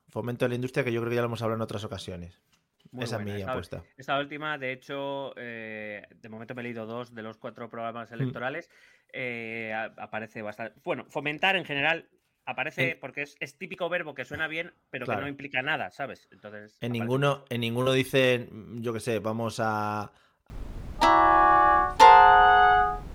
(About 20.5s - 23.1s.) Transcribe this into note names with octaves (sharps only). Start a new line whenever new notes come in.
E4 F#4 D5 G#5 A#5
G#4 A#4 C5 F#5 A5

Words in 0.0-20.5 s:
Fomento de la industria que yo creo que ya lo hemos hablado en otras ocasiones. Esa es mi apuesta. Esta última, de hecho, eh, de momento me he leído dos de los cuatro programas mm. electorales. Eh, aparece bastante. Bueno, fomentar en general aparece porque es, típico verbo que suena bien, pero que no implica nada, ¿sabes? Entonces. En ninguno, en ninguno dice, yo qué sé, vamos a,